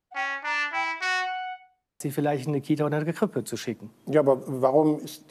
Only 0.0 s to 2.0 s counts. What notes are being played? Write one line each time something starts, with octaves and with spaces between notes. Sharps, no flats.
F#5
C#4 G5
D4 A#5
E4 G5
F#4 F#5